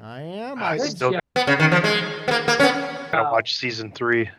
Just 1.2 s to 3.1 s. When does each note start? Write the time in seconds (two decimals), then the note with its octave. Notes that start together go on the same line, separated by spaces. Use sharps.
1.36 B3
1.47 C#3
1.60 D#3
1.72 F3
1.84 G#3
2.28 B3
2.31 A#3
2.48 A#3
2.60 C#4
2.63 B3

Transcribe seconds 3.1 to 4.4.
gotta watch season three.